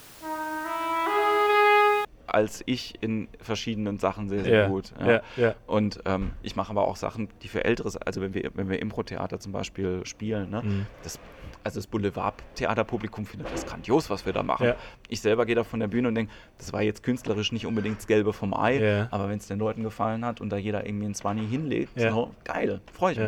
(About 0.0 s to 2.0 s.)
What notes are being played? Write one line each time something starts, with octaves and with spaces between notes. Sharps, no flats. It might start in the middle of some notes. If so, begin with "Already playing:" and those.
D#4
E4
G#4
G#4